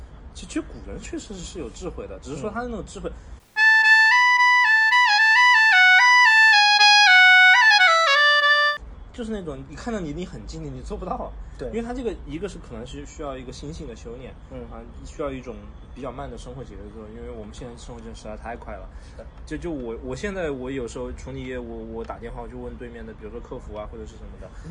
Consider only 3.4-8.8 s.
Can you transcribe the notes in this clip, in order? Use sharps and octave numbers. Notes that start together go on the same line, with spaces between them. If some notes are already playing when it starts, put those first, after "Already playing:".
A5
A5
B5
B5
A5
B5
G#5
A5
B5
A5
F#5
B5
A5
G#5
G#5
F#5
B5
A5
G#5
F#5
E5
C#5
D5
D5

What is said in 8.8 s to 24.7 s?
就是那种你看到你离很近的，你做不到。对，因为他这个一个是可能是需要一个心性的修炼，嗯。啊，需要一种比较慢的生活节奏，因为我们现在生活节奏实在太快了。就就我我现在我有时候处理业务，我打电话我就问对面的，比如说客服啊或者是什么的，